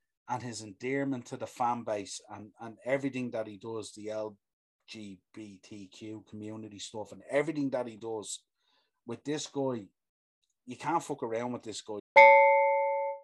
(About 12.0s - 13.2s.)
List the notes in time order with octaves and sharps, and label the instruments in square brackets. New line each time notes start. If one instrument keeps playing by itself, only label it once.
[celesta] C#5 A5 C7 C#7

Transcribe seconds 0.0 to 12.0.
and his endearment to the fan base and, and everything that he does, the LGBTQ community stuff and everything that he does with this guy, you can't fuck around with this guy.